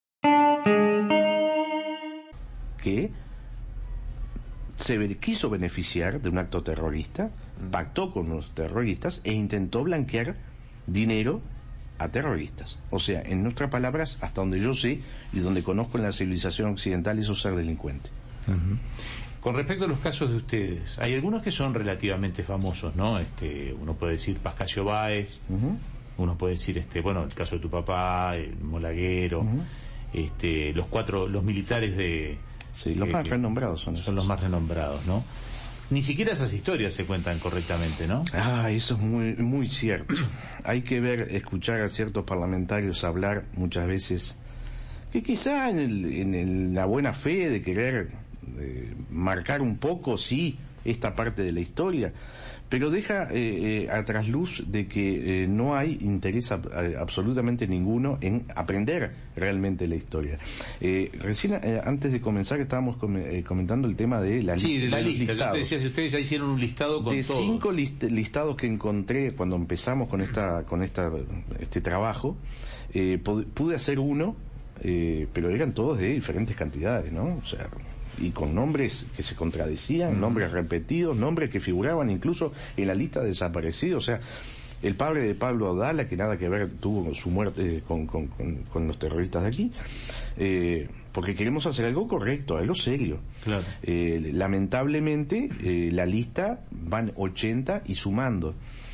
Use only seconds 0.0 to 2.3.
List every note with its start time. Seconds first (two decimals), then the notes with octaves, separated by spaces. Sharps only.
0.24 D4
0.66 G#3
1.10 D#4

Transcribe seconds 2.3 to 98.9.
que se quiso beneficiar de un acto terrorista, mm. pactó con los terroristas e intentó blanquear dinero a terroristas. O sea, en otras palabras, hasta donde yo sé y donde conozco en la civilización occidental, eso ser delincuente. Con respecto a los casos de ustedes, hay algunos que son relativamente famosos, ¿no? Este, uno puede decir Pascasio Báez, uno puede decir, este, bueno, el caso de tu papá, el Molaguero, este, los cuatro, los militares de... Sí, los más renombrados son Son los más renombrados, ¿no? Ni siquiera esas historias se cuentan correctamente, ¿no? Ah, eso es muy, muy cierto. Hay que ver, escuchar a ciertos parlamentarios hablar muchas veces que quizá en, en la buena fe de querer marcar un poco, sí, esta parte de la historia, pero deja eh, eh a trasluz de que eh, no hay interés absolutamente ninguno en aprender realmente la historia. Eh, recién, antes de comenzar, estábamos comentando el tema de la, sí, de la lista. decía, si ustedes ya hicieron un listado con de cinco listados que encontré cuando empezamos con esta, con esta, este trabajo, pude hacer uno, pero eran todos de diferentes cantidades, ¿no? O sea, y con nombres que se contradecían, nombres repetidos, nombres que figuraban incluso en la lista de desaparecidos. O sea, el padre de Pablo Audala, que nada que ver tuvo su muerte con, con, con, los terroristas de aquí, eh, porque queremos hacer algo correcto, algo serio. Claro. Eh, lamentablemente, eh, la lista van 80 y sumando.